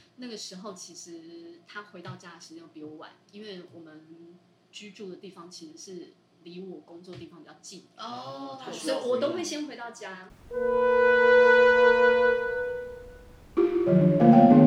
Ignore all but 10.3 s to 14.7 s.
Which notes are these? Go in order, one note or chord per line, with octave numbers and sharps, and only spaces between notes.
A#3 A#4 B4
E4 F4 G4
D#3 F3 F#3 C#5
D4
D3 A3 A#3 F4 A#4 F5
B3 C#5 F5 G5
D#3 A3 B3 D4 G#4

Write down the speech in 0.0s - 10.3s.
那个时候其实他回到家的时间比我晚，因为我们居住的地方其实是离我工作地方比较近。哦所以我都会先回到家。